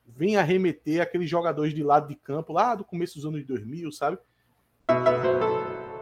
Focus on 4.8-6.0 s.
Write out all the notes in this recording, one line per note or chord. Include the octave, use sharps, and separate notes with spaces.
B2 E5
B3 E5
F#3 C5
F#3 A4